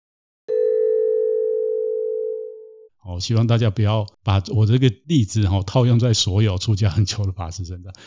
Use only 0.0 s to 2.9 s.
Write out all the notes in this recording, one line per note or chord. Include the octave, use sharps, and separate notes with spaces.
A4 B4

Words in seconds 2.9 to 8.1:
哦，希望大家不要把我这个例子哈套用在所有出家很久的法师身上。